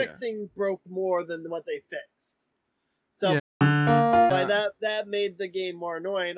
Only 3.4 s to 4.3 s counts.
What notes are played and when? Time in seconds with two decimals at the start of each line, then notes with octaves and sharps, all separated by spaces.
3.61 D3
3.87 A#3
4.13 F4